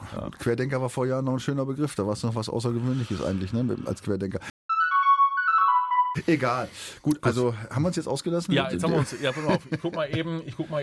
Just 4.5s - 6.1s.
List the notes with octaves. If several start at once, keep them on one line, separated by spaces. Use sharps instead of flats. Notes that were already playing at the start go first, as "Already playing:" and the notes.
E6
F#6
C#6
C#6
F#6
E6
C#6
B5
B5